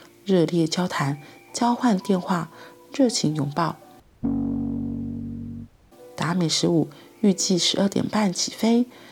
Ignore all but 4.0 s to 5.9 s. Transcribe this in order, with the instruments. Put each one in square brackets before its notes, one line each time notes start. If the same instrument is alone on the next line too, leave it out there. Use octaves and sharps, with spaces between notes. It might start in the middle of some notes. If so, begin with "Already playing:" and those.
[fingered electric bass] G1 A#3 C#4